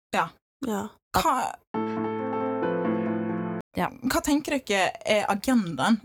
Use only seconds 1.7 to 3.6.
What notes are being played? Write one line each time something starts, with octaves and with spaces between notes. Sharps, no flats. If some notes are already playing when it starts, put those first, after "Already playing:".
A2 A4
A2
A4
C4
A4
C4
F3 B4
A2
A2
F3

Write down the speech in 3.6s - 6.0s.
Ja. hva tenker dere er agendaen?